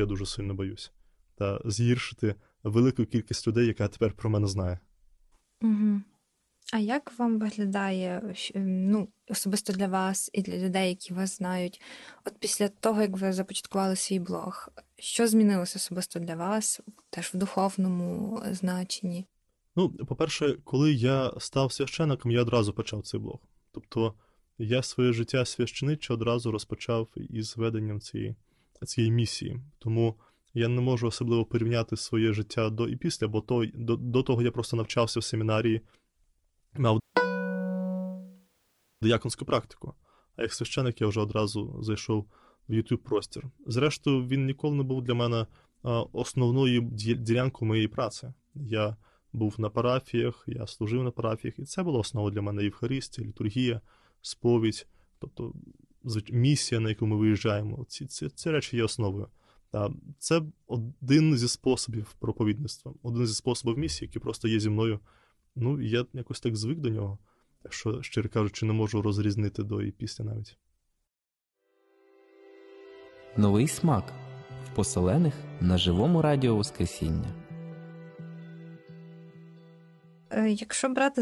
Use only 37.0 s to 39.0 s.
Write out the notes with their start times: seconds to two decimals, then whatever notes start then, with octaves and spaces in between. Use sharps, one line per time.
37.17 F#3 B4